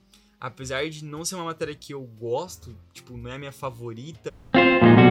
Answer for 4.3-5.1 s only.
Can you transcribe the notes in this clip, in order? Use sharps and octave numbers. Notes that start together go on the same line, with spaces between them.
C4 F4 C5
A#2 F3 G3 G#3 D#4
B1 B2 G3 F#4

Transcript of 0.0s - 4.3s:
Apesar de não ser uma matéria que eu gosto, tipo, não é a minha favorita,